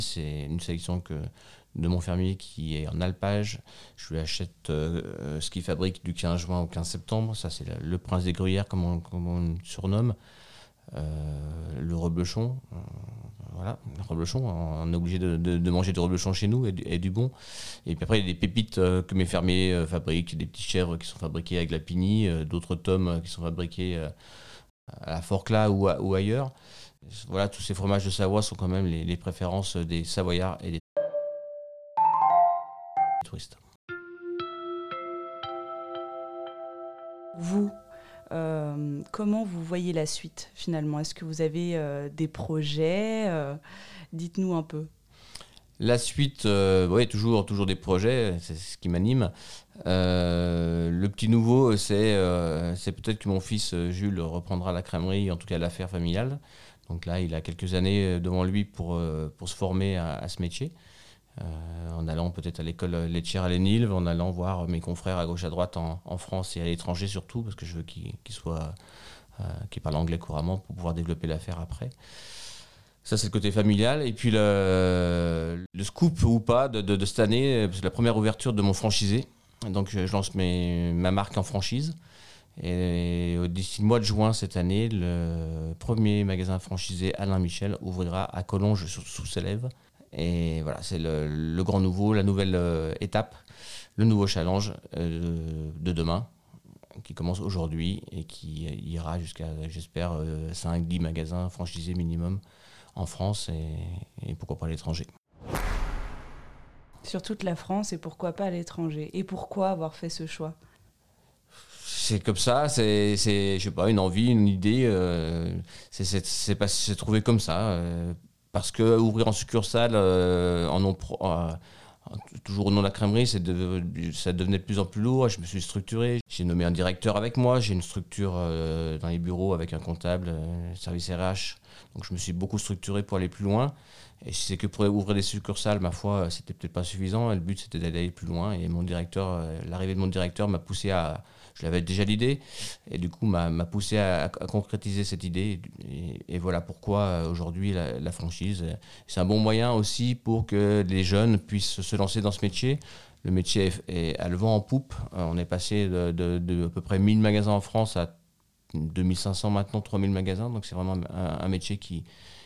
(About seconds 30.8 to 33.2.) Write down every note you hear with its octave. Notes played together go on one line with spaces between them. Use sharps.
D5
A5
A#5
C6
G5
F5
G5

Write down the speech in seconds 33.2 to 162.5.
touristes. Vous, euh, comment vous voyez la suite finalement? Est-ce que vous avez euh, des projets? Euh, Dites-nous un peu. La suite, oui, toujours, des projets, c'est ce qui m'anime. le petit nouveau, c'est c'est peut-être que mon fils Jules reprendra la crèmerie, en tout cas l'affaire familiale. Donc là, il a quelques années devant lui pour, pour se former à ce métier. Euh, en allant peut-être à l'école laitière à Lénilve, en allant voir mes confrères à gauche à droite en, France et à l'étranger surtout, parce que je veux qu'ils soient, euh, parlent anglais couramment pour pouvoir développer l'affaire après. Ça, c'est le côté familial. Et puis le, scoop ou pas de, de, cette année, c'est la première ouverture de mon franchisé. Donc je lance ma marque en franchise. Et d'ici le mois de juin cette année, le premier magasin franchisé Alain Michel ouvrira à Collonges sous ses lèvres. Et voilà, c'est le, grand nouveau, la nouvelle euh, étape, le nouveau challenge euh, de demain, qui commence aujourd'hui et qui ira jusqu'à, j'espère, 5-10 euh, magasins franchisés minimum en France et, pourquoi pas à l'étranger. Sur toute la France et pourquoi pas à l'étranger? Et pourquoi avoir fait ce choix? C'est comme ça, c'est, je sais pas, une envie, une idée, c'est, trouvé comme ça parce que ouvrir en succursale euh, en nom euh, toujours au nom de la crèmerie, ça devenait de plus en plus lourd. Je me suis structuré. J'ai nommé un directeur avec moi. J'ai une structure euh, dans les bureaux avec un comptable, service RH. Donc je me suis beaucoup structuré pour aller plus loin. Et si c'est que pour ouvrir des succursales, ma foi, c'était peut-être pas suffisant. le but, c'était d'aller plus loin. Et mon directeur, l'arrivée de mon directeur m'a poussé à, je l'avais déjà l'idée, et du coup m'a poussé à, concrétiser cette idée. Et, voilà pourquoi euh, aujourd'hui la, franchise, c'est un bon moyen aussi pour que les jeunes puissent se lancer dans ce métier. Le métier est, à le vent en poupe. Euh, on est passé de, à peu près 1000 magasins en France à 2500 maintenant, 3000 magasins. Donc c'est vraiment un, métier qui,